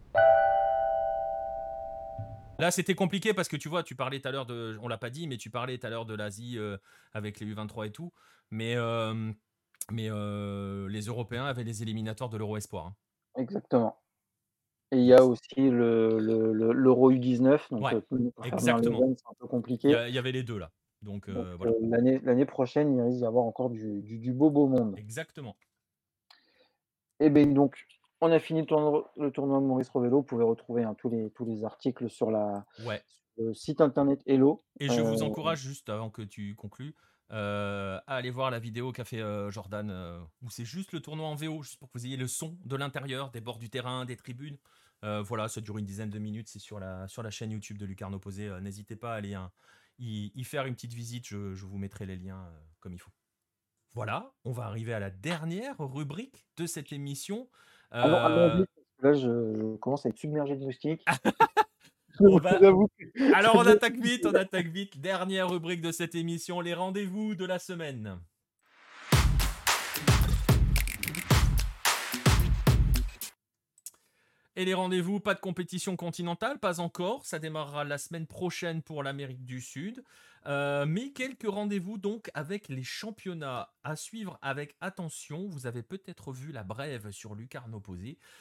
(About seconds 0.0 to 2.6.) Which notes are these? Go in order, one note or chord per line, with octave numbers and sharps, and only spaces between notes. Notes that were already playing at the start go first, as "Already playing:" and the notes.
D5 E5 G5 F#6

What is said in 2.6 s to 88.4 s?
Là, c'était compliqué parce que tu vois, tu parlais tout à l'heure de, on l'a pas dit, mais tu parlais tout à l'heure de l'Asie euh, avec les U23 et tout. Mais, euh, mais euh, les Européens avaient les éliminatoires de l'Euro Espoir. Hein. Exactement. Et il y a aussi l'Euro le, U19. Donc, exactement. C'est un peu compliqué. Il y, avait les deux là. Donc, voilà. L'année prochaine, il risque d'y avoir encore du, du, du, beau beau monde. Exactement. Et eh bien donc, on a fini le tournoi, Maurice Rovello. Vous pouvez retrouver hein, tous, les, tous les articles sur, la, le site internet Hello. Et je vous euh, encourage, juste avant que tu conclues, euh, à aller voir la vidéo qu'a fait euh, Jordan, où c'est juste le tournoi en VO, juste pour que vous ayez le son de l'intérieur, des bords du terrain, des tribunes. voilà, ça dure une dizaine de minutes, c'est sur la, sur la chaîne YouTube de Lucarno Posé. N'hésitez pas à aller hein, y, faire une petite visite, je, je vous mettrai les liens comme il faut. Voilà, on va arriver à la dernière rubrique de cette émission. Euh, là, je, commence à être submergé de moustiques. Alors on attaque vite, on attaque vite. Dernière rubrique de cette émission, les rendez-vous de la semaine. Et les rendez-vous, pas de compétition continentale, pas encore. Ça démarrera la semaine prochaine pour l'Amérique du Sud. Euh, mais quelques rendez-vous donc avec les championnats à suivre avec attention. Vous avez peut-être vu la brève sur Lucarno Posé.